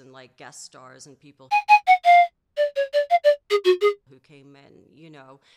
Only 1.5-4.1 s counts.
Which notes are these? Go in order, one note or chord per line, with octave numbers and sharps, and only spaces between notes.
G#5
G#5
F#5
F5
D5
C#5
D5
F5
D5
G#4
F#4
G#4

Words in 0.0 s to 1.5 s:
and like guest stars and people